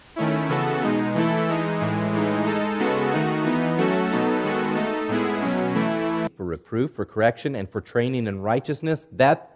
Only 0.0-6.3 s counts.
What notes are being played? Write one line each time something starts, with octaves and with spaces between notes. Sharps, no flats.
D#3 A3 C#4 E4
C#3 E3 B3 F#4 A4
B2 G#3 D#4
E3 A3 E4 A4
E3 G#3 D#4
A2 E3 G#3
A2 E3 G#3 D#4
G#3 D#4 A4
C#3 G#3 B3 F#4 A4
D#3 A3 D#4 F#4
E3 B3 D#4
F#3 A3 C#4 F#4 A4
B2 F#3 B3 D#4 A4
D#3 G#3 B3 F#4 A4
A3 D#4 A4
A2 G#3 B3 E4 G#4
B2 F#3 C#4
E3 A3 E4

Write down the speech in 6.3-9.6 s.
for reproof, for correction, and for training in righteousness, that